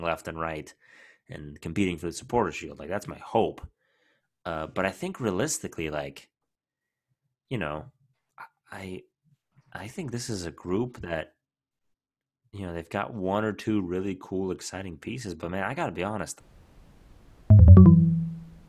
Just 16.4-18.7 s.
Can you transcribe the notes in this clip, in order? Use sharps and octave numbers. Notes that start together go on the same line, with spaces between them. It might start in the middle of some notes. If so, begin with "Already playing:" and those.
G#2
E2
F#2
F#3
E3